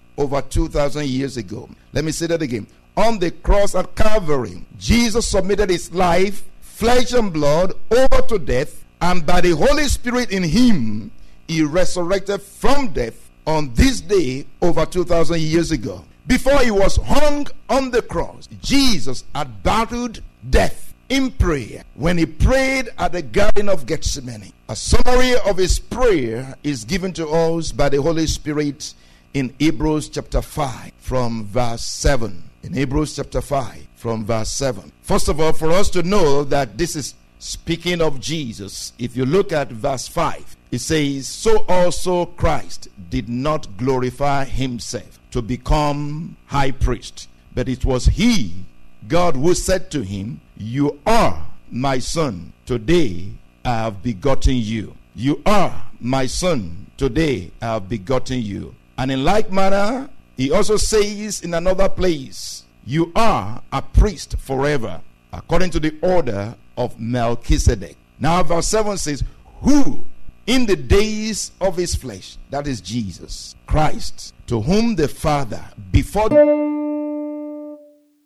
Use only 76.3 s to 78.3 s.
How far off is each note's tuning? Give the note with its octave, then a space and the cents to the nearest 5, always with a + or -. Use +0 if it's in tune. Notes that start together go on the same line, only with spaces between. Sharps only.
D4 +25